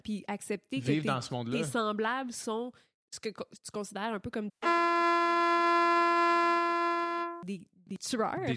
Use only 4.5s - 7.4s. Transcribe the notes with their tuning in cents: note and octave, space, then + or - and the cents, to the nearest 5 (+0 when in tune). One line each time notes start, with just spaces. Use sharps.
F4 -40